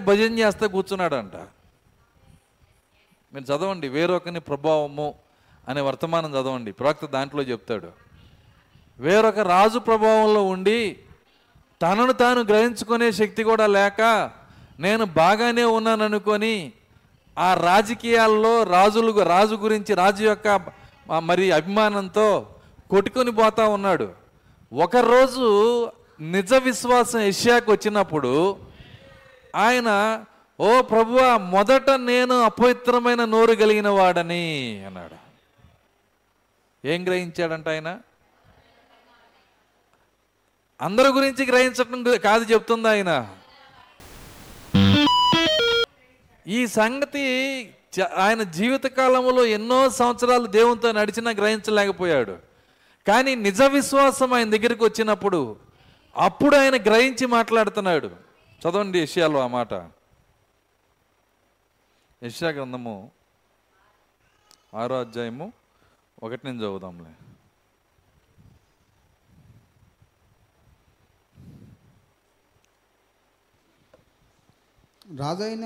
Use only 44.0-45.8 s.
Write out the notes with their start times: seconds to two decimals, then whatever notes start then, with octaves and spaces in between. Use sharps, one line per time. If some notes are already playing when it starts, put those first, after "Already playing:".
44.75 G2
44.94 D4
45.07 B5
45.34 E4
45.46 D#5
45.59 A#4